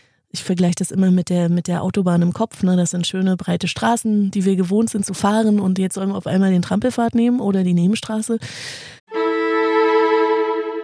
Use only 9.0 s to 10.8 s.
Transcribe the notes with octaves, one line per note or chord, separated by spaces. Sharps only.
E4 A4